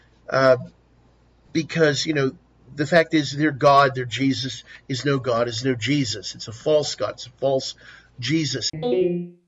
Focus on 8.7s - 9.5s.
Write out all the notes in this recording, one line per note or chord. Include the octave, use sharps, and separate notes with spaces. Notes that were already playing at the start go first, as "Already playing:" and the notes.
D#3
B3
F#3
F3